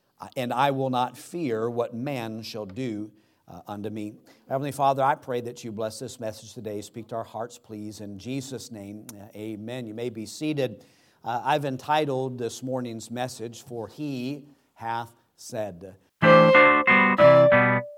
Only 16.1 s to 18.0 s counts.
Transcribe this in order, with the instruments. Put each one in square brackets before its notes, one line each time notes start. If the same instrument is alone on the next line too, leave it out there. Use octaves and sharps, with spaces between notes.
[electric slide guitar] E3 A3 D4 G4 [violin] C5
[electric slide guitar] A3 D4 F#4 C5
G3 B3 F#4 C5
[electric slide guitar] C3 E3 G3 B3 E4 [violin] D5
[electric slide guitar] B2 G3 B3